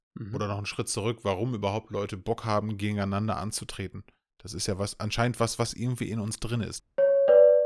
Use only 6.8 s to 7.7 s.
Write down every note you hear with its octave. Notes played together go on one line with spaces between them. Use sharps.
C#5
B4 D5